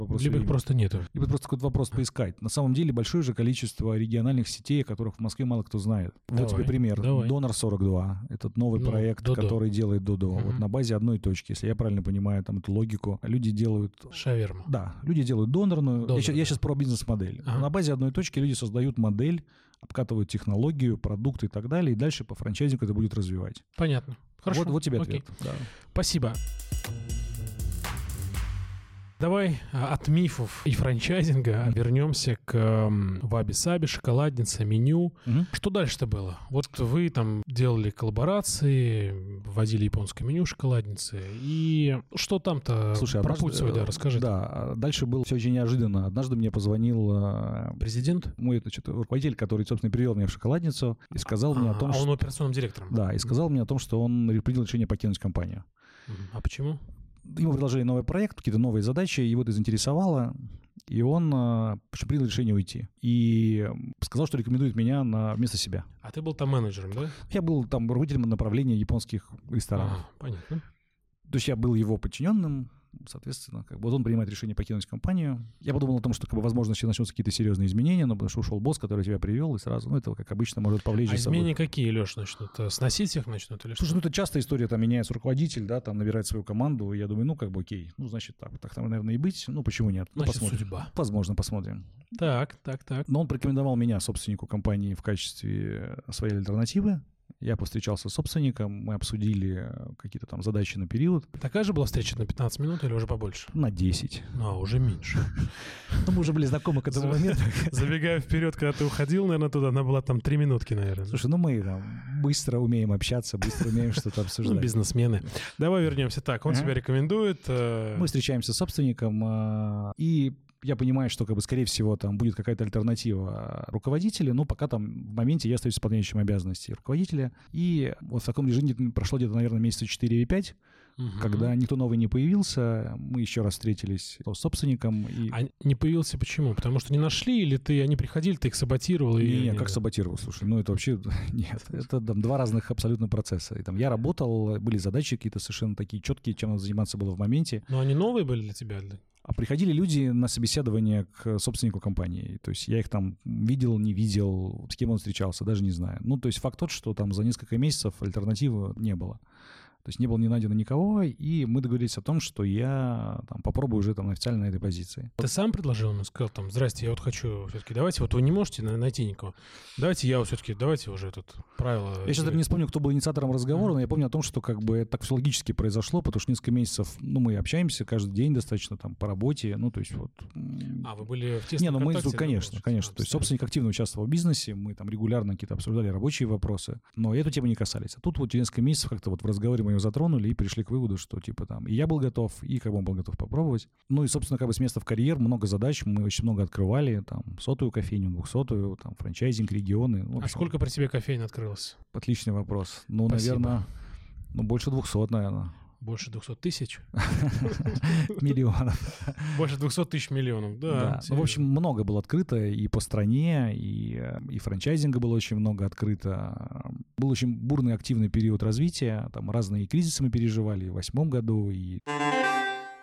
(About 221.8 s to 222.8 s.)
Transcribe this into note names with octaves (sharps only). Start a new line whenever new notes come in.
D3
D3
C4
G4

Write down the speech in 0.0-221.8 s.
вопрос... Либо времени. просто нету. Либо просто какой-то вопрос поискать. На самом деле большое же количество региональных сетей, о которых в Москве мало кто знает. Давай, вот тебе пример. Давай. Донор 42, этот новый ну, проект, Додо. который делает Додо. Угу. Вот на базе одной точки, если я правильно понимаю там эту логику, люди делают... Шаверму. Да, люди делают донорную. Донор, я, сейчас, да. я сейчас про бизнес-модель. Ага. На базе одной точки люди создают модель, обкатывают технологию, продукты и так далее, и дальше по франчайзингу это будет развивать. Понятно. Хорошо. Вот, вот тебе ответ. Да. Спасибо. Давай а, от мифов и франчайзинга вернемся к ваби-саби, шоколадница, меню. Угу. Что дальше-то было? Вот вы там делали коллаборации, вводили японское меню шоколадницы. И что там-то? Слушай, про путь свой, да, расскажи. Да, дальше было все очень неожиданно. Однажды мне позвонил... А, Президент? Мой значит, руководитель, который, собственно, привел меня в шоколадницу и сказал а, мне о том, а что... он операционным директором? Да, и сказал мне о том, что он принял решение покинуть компанию. А почему? Ему предложили новый проект, какие-то новые задачи, его это заинтересовало, и он э, принял решение уйти. И сказал, что рекомендует меня на вместо себя. А ты был там менеджером, да? Я был там руководителем направления японских ресторанов. А, понятно. То есть я был его подчиненным, соответственно, как бы вот он принимает решение покинуть компанию. Я подумал о том, что, как бы, возможно, сейчас начнутся какие-то серьезные изменения, но потому что ушел босс, который тебя привел, и сразу, ну, это, как обычно, может повлечь а изменения собой. какие, Леш, начнут? Э, сносить всех начнут или Слушай, что? ну, это частая история, там, меняется руководитель, да, там, набирает свою команду, и я думаю, ну, как бы, окей, ну, значит, так, так там, наверное, и быть, ну, почему нет? Ну, значит, посмотрим. судьба. Возможно, посмотрим. Так, так, так. Но он порекомендовал меня собственнику компании в качестве своей альтернативы, я повстречался с собственником, мы обсудили э, какие-то там задачи на период. Такая же была встреча на 15 минут или уже побольше? На 10. Ну, а уже меньше. Ну, мы уже были знакомы к этому моменту. Забегая вперед, когда ты уходил, наверное, туда, она была там 3 минутки, наверное. Слушай, ну мы там быстро умеем общаться, быстро умеем что-то обсуждать. Ну, бизнесмены. Давай вернемся. Так, он тебя рекомендует. Э, мы встречаемся с собственником, э, и я понимаю, что, как бы, скорее всего, там будет какая-то альтернатива руководителя, но пока там в моменте я остаюсь исполняющим обязанности руководителя. И вот в таком режиме прошло где-то, наверное, месяца 4 или 5, угу. когда никто новый не появился, мы еще раз встретились с собственником. И... А не появился почему? Потому что не нашли, или ты, они приходили, ты их саботировал? Не, не, как саботировал, слушай, ну это вообще, нет, это там два разных абсолютно процесса. И, там, я работал, были задачи какие-то совершенно такие четкие, чем надо заниматься было в моменте. Но они новые были для тебя? А приходили люди на собеседование к собственнику компании. То есть я их там видел, не видел, с кем он встречался, даже не знаю. Ну, то есть факт тот, что там за несколько месяцев альтернативы не было. То есть не было не найдено никого, и мы договорились о том, что я там, попробую уже там официально на этой позиции. Ты сам предложил ему, сказал там, здрасте, я вот хочу все-таки, давайте, вот вы не можете найти никого, давайте я вот все-таки, давайте уже этот правило. Я сейчас даже не вспомню, кто был инициатором разговора, но я помню о том, что как бы так все логически произошло, потому что несколько месяцев, ну, мы общаемся каждый день достаточно там по работе, ну, то есть вот. А, вы были в тесном Не, ну мы, контакте, конечно, конечно. То есть собственник активно участвовал в бизнесе, мы там регулярно какие-то обсуждали рабочие вопросы, но эту тему не касались. А тут вот несколько месяцев как-то вот в разговоре мы ее затронули и пришли к выводу, что типа там и я был готов, и как бы он был готов попробовать. Ну и, собственно, как бы с места в карьер много задач, мы очень много открывали, там, сотую кофейню, двухсотую, там, франчайзинг, регионы. Ну, а сколько при тебе кофейн открылось? Отличный вопрос. Ну, Спасибо. наверное, ну, больше двухсот, наверное. Больше 200 тысяч? Миллионов. Больше 200 тысяч миллионов, да. Ну, в общем, много было открыто и по стране, и, э, и франчайзинга было очень много открыто. Был очень бурный активный период развития, там разные кризисы мы переживали в восьмом году, и